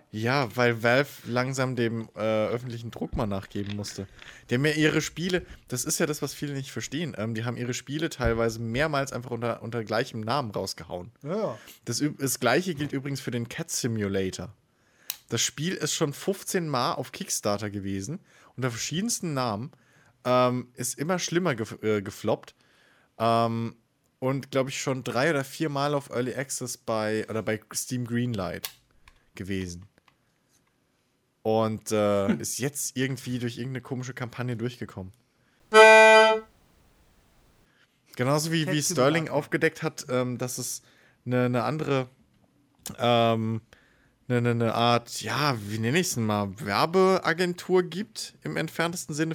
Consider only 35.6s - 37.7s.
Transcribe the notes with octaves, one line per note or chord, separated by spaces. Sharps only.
A3